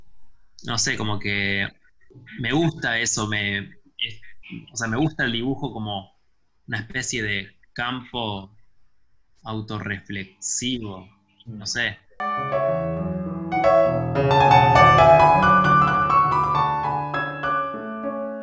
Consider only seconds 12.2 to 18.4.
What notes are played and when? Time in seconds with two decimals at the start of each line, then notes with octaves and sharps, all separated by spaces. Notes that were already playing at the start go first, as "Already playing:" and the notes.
Already playing: G#3 D5 F#5
12.37 C#3
12.52 C#5 E5
12.68 E2
12.97 F#2
13.26 E3
13.52 E3 F#5
13.64 C#5 E5
13.85 E1
14.15 C#3
14.31 A5
14.40 E1 G#5
14.51 F#5 A5
14.75 G#1 D5 F#5
14.98 E5 G#5
15.06 D3
15.20 G#5 B5
15.34 F#2
15.43 D6 F#6
15.64 D2 D6 F#6
15.82 E6
15.87 D6 F#6
15.95 D2
16.10 C#6 E6
16.24 D2
16.31 B5 D6
16.44 D6
16.54 D3 A5 C#6
16.83 D3 G#5 B5
17.14 C#4 E6 G#6
17.43 C#4 D6 F#6
17.74 A3
18.03 C#4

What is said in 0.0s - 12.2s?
no sé, como que me gusta eso, me, o sea, me gusta el dibujo como una especie de campo autorreflexivo, no sé,